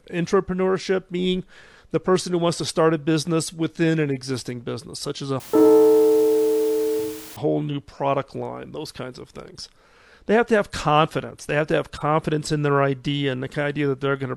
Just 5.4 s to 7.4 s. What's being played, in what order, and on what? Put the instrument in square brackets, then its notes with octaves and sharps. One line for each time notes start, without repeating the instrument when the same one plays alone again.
[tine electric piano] D#4 A4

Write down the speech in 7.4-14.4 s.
whole new product line, those kinds of things. They have to have confidence. They have to have confidence in their idea and the idea that they're going to